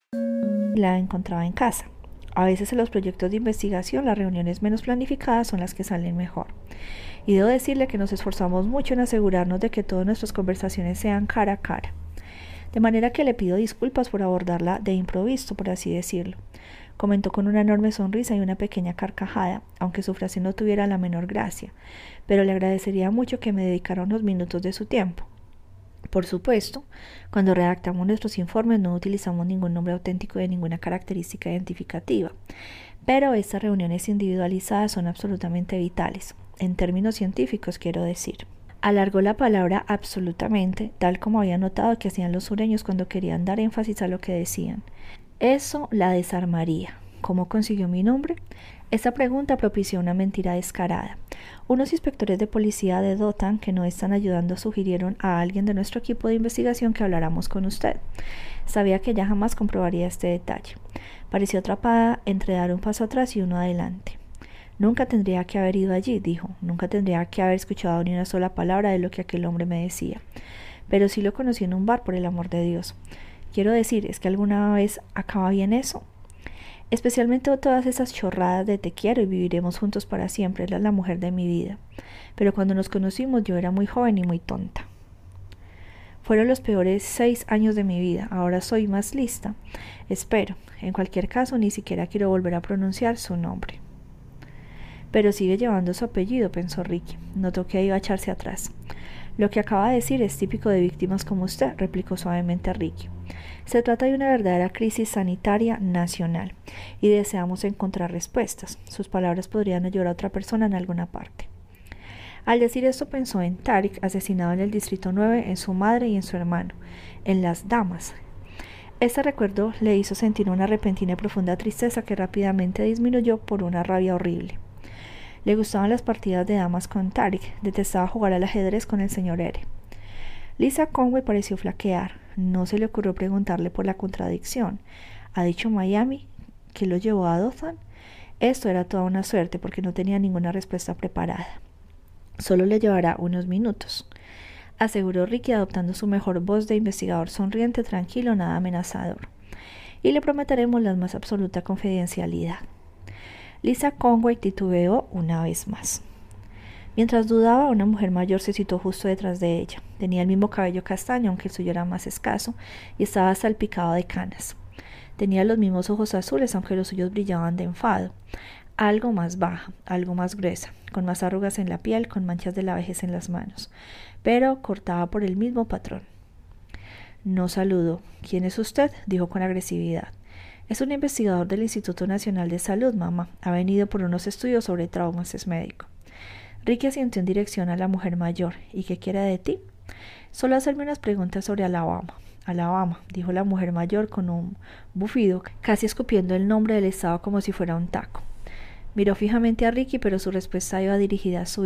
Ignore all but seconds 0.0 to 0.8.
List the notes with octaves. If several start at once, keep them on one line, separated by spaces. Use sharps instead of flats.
A#3 C#5
G#3